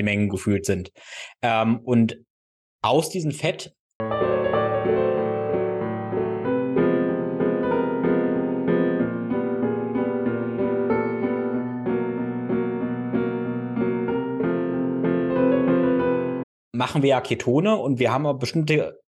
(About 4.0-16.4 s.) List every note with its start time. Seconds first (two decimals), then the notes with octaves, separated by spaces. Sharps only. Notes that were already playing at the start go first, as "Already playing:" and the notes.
Already playing: A2 C#5
4.11 D5
4.21 F#3 A3 C5
4.31 C#5
4.44 C#5
4.53 A2 D5
4.74 C#5
4.85 F#3 A3
4.96 C5
5.17 A2
5.49 F#3 A3
5.81 A2
6.12 F#3 A3
6.44 C3 B4
6.76 F3 G#3 B3
7.08 C3
7.40 F3 G#3 B3
7.63 B4
7.71 C3 A#4
8.03 F3 G#3 B3
8.35 C3
8.68 F3 G#3 B3
8.99 A#2
9.30 G3 B3
9.62 A#2 G#4
9.95 G3 B3
10.26 A#2
10.58 G3 B3
10.90 A#2 A4
11.22 G3 B3
11.54 B2
11.86 F#3 A#3
12.18 B2
12.49 F#3 A#3
12.81 B2
13.13 F#3 A#3
13.45 B2
13.76 F#3 A#3
14.08 C3 A#4
14.40 F3 A3
14.72 C3
15.03 F3 A3
15.30 C5
15.36 C3 B4
15.52 C#5
15.68 F3 A3 C5
15.83 B4
15.99 C3 B4